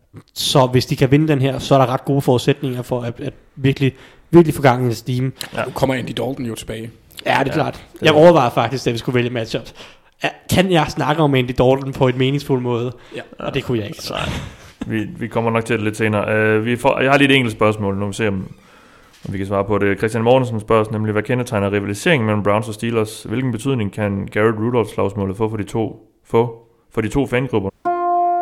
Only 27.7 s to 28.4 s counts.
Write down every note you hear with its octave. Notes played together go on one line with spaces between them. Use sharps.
F4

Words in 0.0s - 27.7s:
Så hvis de kan vinde den her, så er der ret gode forudsætninger for at, at virkelig, virkelig få gang i steam. Nu kommer Andy Dalton jo tilbage. Ja, det er Ja, klart. Jeg overvejer faktisk, at vi skulle vælge matchups. Ja, Kan jeg snakke om Andy Dalton på et meningsfuld måde? Ja. Og det kunne jeg ikke. Så. Vi, vi kommer nok til det lidt senere. Uh, vi får, jeg har lige et enkelt spørgsmål, nu vi se, om, om vi kan svare på det. Christian Mortensen spørger os nemlig, hvad kendetegner rivaliseringen mellem Browns og Steelers? Hvilken betydning kan Garrett Rudolphs slagsmålet få for de to, få for de to fangrupper,